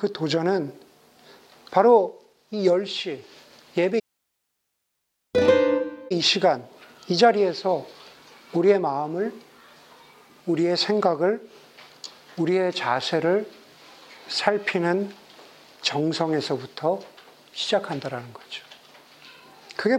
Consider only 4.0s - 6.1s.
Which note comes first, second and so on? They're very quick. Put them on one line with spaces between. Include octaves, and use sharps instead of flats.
B4 D5 D4 D#4 C5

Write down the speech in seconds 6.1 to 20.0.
이 시간, 이 자리에서 우리의 마음을, 우리의 생각을, 우리의 자세를 살피는 정성에서부터 시작한다라는 거죠. 그게